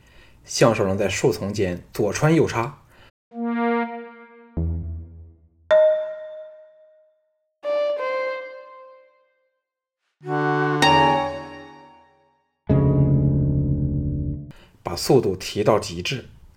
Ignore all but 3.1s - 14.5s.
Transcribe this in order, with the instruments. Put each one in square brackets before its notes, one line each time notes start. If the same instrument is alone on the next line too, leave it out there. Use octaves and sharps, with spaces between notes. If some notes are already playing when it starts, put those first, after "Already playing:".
[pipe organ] A#3
[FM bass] E2
[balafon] D#5
[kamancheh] D5
C5
[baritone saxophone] D3 [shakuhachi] F#4
[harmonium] E2 G5 G#5 [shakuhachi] C#5 [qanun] A#5
[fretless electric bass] F1 D2 C#3 G#3